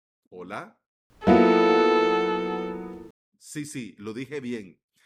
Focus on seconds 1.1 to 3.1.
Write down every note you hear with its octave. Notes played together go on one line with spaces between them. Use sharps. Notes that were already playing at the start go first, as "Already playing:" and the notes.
F#3 A#3 B3 E4 F4 A4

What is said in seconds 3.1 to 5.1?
Sí, sí, lo dije bien.